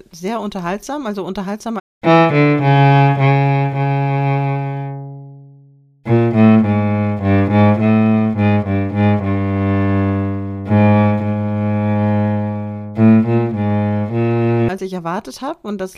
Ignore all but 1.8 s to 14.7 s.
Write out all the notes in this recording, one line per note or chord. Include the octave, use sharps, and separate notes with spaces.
E3
D3
C#3
C#3
C#3
A#2
A2
G#2
G2
G#2
A2
G#2
G2
G#2
G2
G#2
G#2
A2
A#2
G#2
A#2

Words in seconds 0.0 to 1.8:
sehr unterhaltsam, also unterhaltsamer,